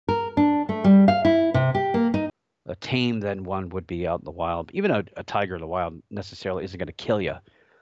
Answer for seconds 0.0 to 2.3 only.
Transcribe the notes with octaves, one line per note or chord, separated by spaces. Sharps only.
A#4
D4
A3
G3
F5
E4
C3
G4
A#3
D#4